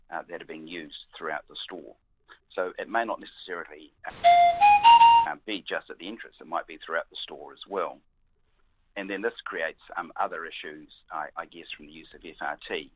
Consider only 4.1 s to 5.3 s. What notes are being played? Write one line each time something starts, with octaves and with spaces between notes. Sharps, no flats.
F5
G#5
A#5
A#5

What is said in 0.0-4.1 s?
that are being used throughout the store. So it may not necessarily